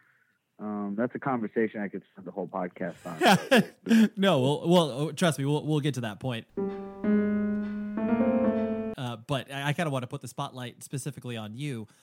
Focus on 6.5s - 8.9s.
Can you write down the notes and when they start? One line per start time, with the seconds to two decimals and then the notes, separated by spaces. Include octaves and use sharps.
6.57 G3
7.04 G#3
7.97 A3
8.08 A#3
8.20 C4
8.44 A3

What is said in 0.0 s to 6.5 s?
um, that's a conversation I could spend the whole podcast on. no, well, well, oh, trust me, we'll we'll get to that point.